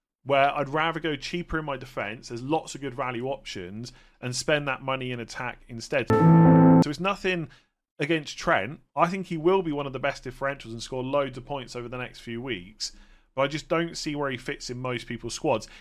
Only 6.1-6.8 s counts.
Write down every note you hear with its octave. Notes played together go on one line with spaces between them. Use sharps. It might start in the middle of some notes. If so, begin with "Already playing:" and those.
Already playing: A2 A3 C4 A4
E3
C4